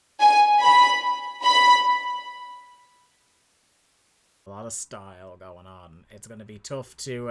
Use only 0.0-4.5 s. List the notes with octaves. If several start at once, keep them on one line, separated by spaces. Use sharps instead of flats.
G#5
B5
B5